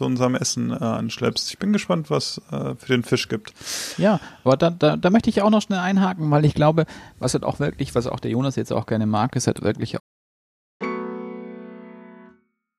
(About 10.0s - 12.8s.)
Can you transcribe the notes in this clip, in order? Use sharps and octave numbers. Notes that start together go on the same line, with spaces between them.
F#3 A3 B3 C#6 C#7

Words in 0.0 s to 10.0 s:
unserem Essen äh, anschleppst. Ich bin gespannt, was äh, für den Fisch gibt. Ja, aber da, da, da möchte ich auch noch schnell einhaken, weil ich glaube, was halt auch wirklich, was auch der Jonas jetzt auch gerne mag, ist halt wirklich